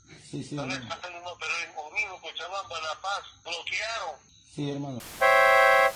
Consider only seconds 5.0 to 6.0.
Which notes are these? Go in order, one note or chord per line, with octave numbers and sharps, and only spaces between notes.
C5 C#5 E5 G5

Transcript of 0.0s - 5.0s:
Sí, sí, Tal vez uno, pero en Omino, Cochabamba, La Paz, bloquearon. Sí, hermano.